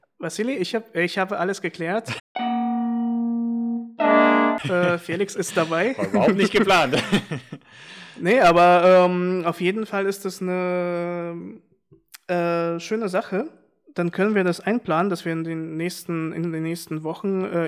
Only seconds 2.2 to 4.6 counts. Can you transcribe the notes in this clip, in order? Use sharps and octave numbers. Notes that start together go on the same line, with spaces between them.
A#3 F#5
G#3 A#3 D4 D#5 E5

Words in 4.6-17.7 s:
äh, Felix ist dabei. War überhaupt nicht geplant. nee, aber ähm, auf jeden Fall ist das eine äh, schöne Sache. Dann können wir das einplanen, dass wir in den nächsten, in den nächsten Wochen äh,